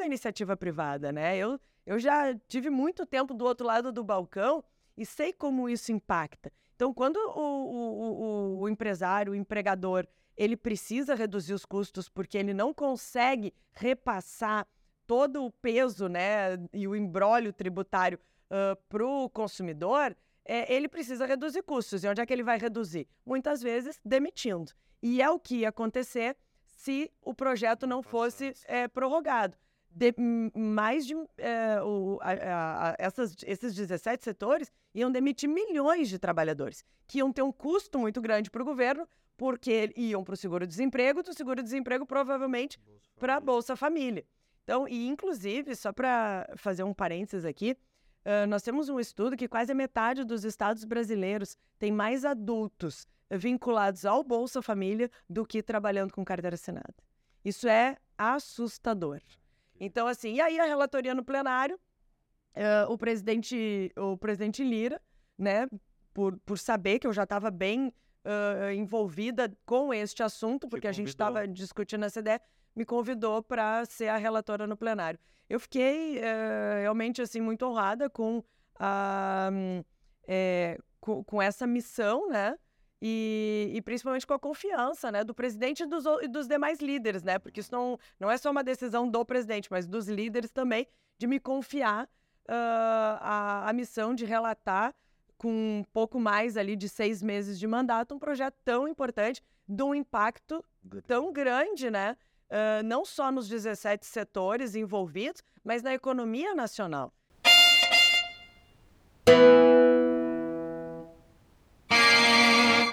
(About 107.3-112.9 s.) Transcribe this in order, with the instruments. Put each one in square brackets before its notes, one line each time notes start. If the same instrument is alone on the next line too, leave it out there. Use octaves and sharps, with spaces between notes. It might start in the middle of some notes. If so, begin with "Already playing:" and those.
[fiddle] F5
F5
[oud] E3 B3
[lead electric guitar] A#3 [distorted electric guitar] C#4 D#4 [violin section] D6 C7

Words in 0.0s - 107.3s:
da iniciativa privada, né? Eu, eu já tive muito tempo do outro lado do balcão e sei como isso impacta. Então, quando o, o, o, o empresário, o empregador, ele precisa reduzir os custos porque ele não consegue repassar todo o peso né, e o embrólio tributário uh, para o consumidor, é, ele precisa reduzir custos. E onde é que ele vai reduzir? Muitas vezes demitindo. E é o que ia acontecer se o projeto não fosse é, prorrogado. De, mais de é, o, a, a, essas, esses 17 setores iam demitir milhões de trabalhadores, que iam ter um custo muito grande para o governo, porque iam para o seguro-desemprego, do seguro-desemprego provavelmente para a Bolsa Família. Então, e inclusive, só para fazer um parênteses aqui, Uh, nós temos um estudo que quase a metade dos estados brasileiros tem mais adultos vinculados ao Bolsa Família do que trabalhando com carteira assinada. Isso é assustador. Então, assim, e aí a relatoria no plenário, uh, o presidente o presidente Lira, né, por, por saber que eu já estava bem uh, envolvida com este assunto, porque a gente estava discutindo essa ideia, me convidou para ser a relatora no plenário. Eu fiquei é, realmente assim muito honrada com, a, é, com, com, essa missão, né? E, e, principalmente com a confiança né, do presidente e dos, e dos demais líderes, né? Porque isso não, não é só uma decisão do presidente, mas dos líderes também, de me confiar uh, a, a missão de relatar com um pouco mais ali de seis meses de mandato um projeto tão importante, de um impacto tão grande, né? Uh, não só nos 17 setores envolvidos, mas na economia nacional.